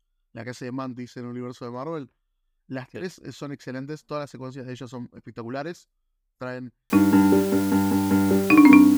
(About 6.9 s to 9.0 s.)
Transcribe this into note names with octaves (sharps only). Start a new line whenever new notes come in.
G2 D#4
G2
G3
G2
G2
G2
G2
G3
D3 D#4
D4
C4
G2 D4